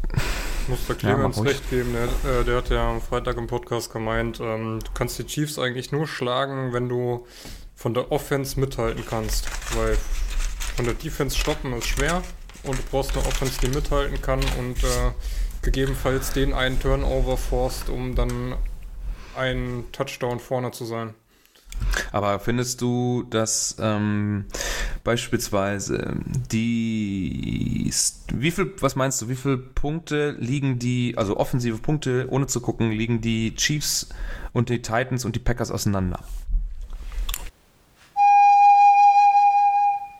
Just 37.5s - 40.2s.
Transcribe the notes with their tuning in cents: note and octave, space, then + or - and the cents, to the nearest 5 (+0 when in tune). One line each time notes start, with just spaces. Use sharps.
G#5 -40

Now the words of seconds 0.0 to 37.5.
Muss der Ja, Clemens ruhig. recht geben. Der, äh, der hat ja am Freitag im Podcast gemeint, ähm, du kannst die Chiefs eigentlich nur schlagen, wenn du von der Offense mithalten kannst. Weil von der Defense stoppen ist schwer und du brauchst eine Offense, die mithalten kann und äh, gegebenenfalls den einen Turnover forst, um dann einen Touchdown vorne zu sein. aber findest du, dass ähm, beispielsweise die, wie viel, was meinst du, wie viele Punkte liegen die, also offensive Punkte, ohne zu gucken, liegen die Chiefs und die Titans und die Packers auseinander?